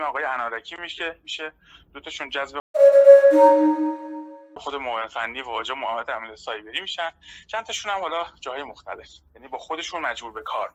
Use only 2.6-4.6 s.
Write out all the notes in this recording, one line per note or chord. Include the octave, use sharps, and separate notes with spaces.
D#5
C#5
C#5
C#5
D#4